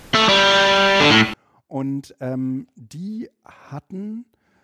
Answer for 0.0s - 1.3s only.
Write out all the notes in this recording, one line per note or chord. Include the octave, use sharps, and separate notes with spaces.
A3
G3
D3
A2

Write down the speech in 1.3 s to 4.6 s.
Und ähm, die hatten